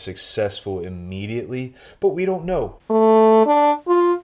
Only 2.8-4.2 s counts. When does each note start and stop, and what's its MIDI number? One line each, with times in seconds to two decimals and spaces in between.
2.90 3.42 57
3.47 3.72 62
3.88 4.13 65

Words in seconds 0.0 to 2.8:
successful immediately, but we don't know